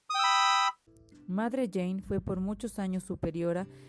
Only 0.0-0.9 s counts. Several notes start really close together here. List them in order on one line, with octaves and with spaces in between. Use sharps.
D#6 G5 E6 B5